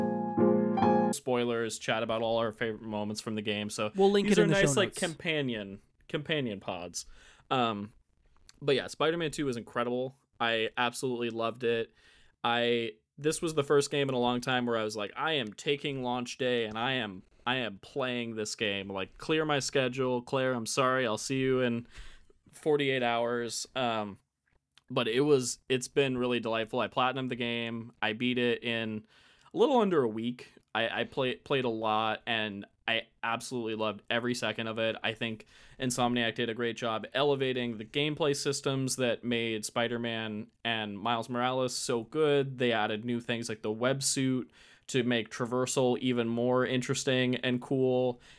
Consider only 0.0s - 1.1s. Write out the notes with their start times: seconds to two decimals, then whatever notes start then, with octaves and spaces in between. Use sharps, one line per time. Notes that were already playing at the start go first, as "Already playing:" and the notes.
Already playing: A#2 F3 G#3 G#5
0.37 A#2 F3 G#3
0.77 G5
0.81 A#2 F3 G#3 G#5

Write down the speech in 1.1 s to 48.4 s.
spoilers, chat about all our favorite moments from the game. So We'll link these it are in the nice show like companion companion pods. Um but yeah, Spider-Man 2 is incredible. I absolutely loved it. I this was the first game in a long time where I was like, I am taking launch day and I am I am playing this game. Like clear my schedule. Claire, I'm sorry. I'll see you in 48 hours. Um but it was it's been really delightful. I platinumed the game. I beat it in a little under a week. I, I played played a lot and I absolutely loved every second of it. I think Insomniac did a great job elevating the gameplay systems that made Spider-Man and Miles Morales so good. They added new things like the web suit to make traversal even more interesting and cool.